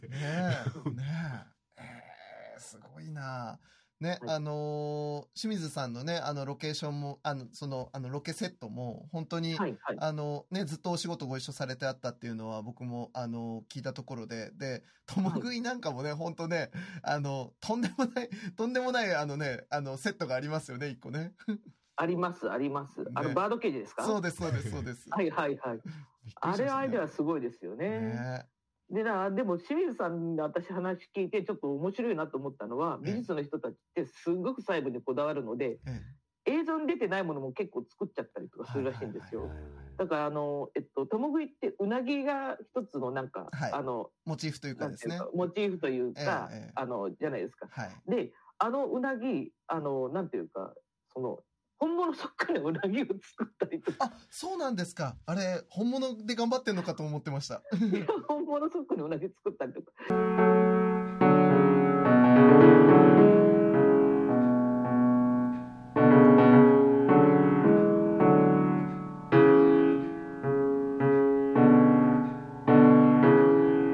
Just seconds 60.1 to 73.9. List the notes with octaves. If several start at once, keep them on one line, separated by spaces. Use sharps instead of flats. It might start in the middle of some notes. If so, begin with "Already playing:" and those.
Already playing: F#3 A3
F#3 A3
D3 F#3
C#3
B2
B2
C#3
D3
C#3 E3
D3 F#3
E3 G#3
C#3
B2
B2
B2 D3
C#3
C#3
B2
C#3
D3 F#3
E3 G#3
D3 F#3
C#3 E3
C#3
C#3
B2 D3
B2 D3
C#3 E3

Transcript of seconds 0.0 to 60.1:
ねえ、 ねえ、えー、すごいなね、はい、あのー、清水さんのね、あの、ロケーションも、あの、その、あの、ロケセットも、本当に、はいはい、あの、ね、ずっとお仕事ご一緒されてあったっていうのは、僕も、あの、聞いたところで、で、ともぐいなんかもね、はい、本当ね、あの、とんでもない、とんでもない、あのね、あの、セットがありますよね、一個ね。あります、あります。あの、バードケージですか？そうです、そうです、そうです。はいはいはい。あれアイデアすごいですよね。ねでなでも清水さんに私話聞いてちょっと面白いなと思ったのは美術の人たちってすごく細部にこだわるので、映像に出てないものも結構作っちゃったりとかするらしいんですよ。だからあのえっと共食いってうなぎが一つのなんか、はい、あのモチーフというかですね。モチーフというか、えーえー、あのじゃないですか。はい、であのうなぎあのなんていうかその本物そっくりのうなぎを作ったりとか。あ、そうなんですか。あれ、本物で頑張ってんのかと思ってました。本物そっくりのうなぎ作ったりとか、